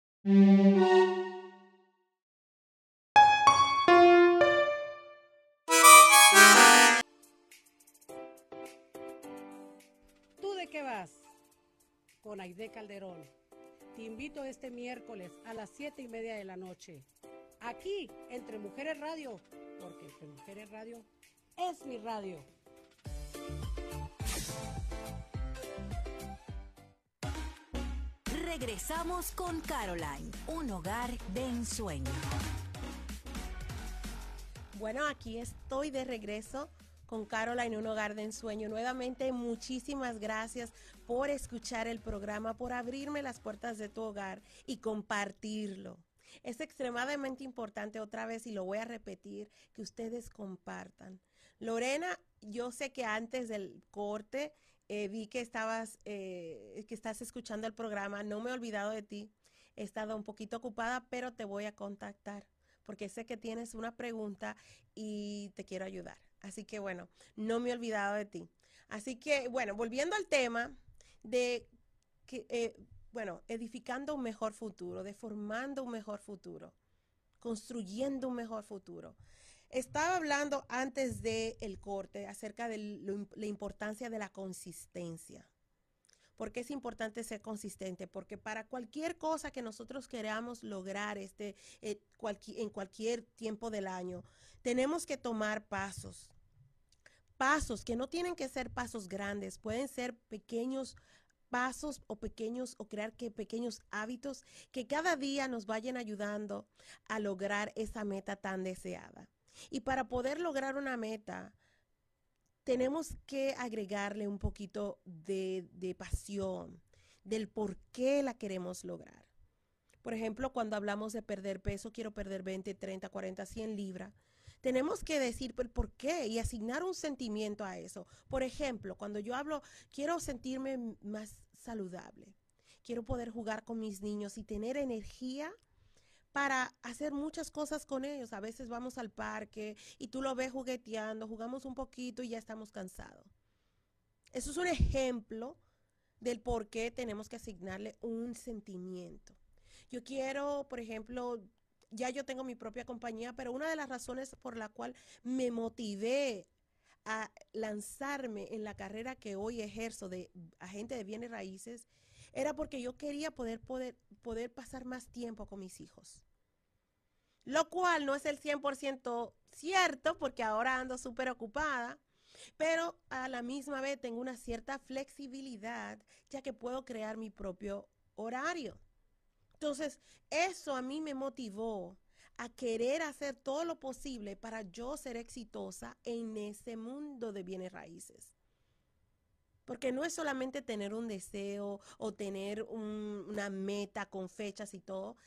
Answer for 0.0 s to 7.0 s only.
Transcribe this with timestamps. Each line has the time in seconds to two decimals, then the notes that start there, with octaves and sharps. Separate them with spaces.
0.24 G3
0.73 F#4 A#5
3.16 G#5
3.47 C#6
3.88 F4
4.41 D5
5.70 E4 B4
5.83 D#5 B5 D6
6.11 G#5 C#6
6.34 G#3 E4 G4
6.55 A#3 B3 D4